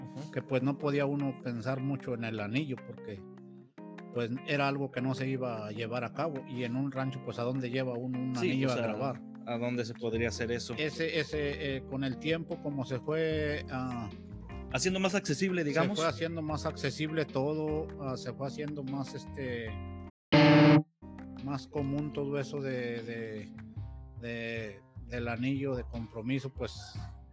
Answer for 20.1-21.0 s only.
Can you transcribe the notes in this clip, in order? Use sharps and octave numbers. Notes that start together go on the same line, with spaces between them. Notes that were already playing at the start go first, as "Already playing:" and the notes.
D#3 D4